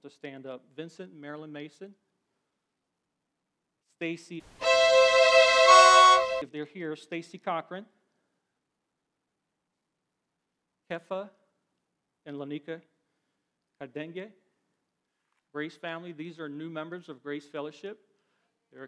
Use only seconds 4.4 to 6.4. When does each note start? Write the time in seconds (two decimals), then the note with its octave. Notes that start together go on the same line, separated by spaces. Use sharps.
4.62 C5 E5
5.68 F#4 C#6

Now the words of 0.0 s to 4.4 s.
to stand up Vincent Marilyn Mason, Stacy,